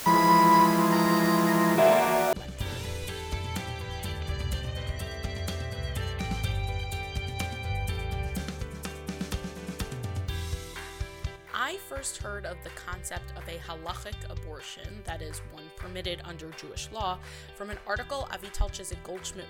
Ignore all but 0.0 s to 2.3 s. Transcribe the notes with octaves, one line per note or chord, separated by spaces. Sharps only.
E3 F3 G#3 B5
A#5
A#3 F#4 D5 E5